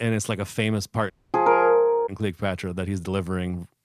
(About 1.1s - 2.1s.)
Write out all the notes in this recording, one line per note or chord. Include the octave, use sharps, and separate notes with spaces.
F3 G#4
A#4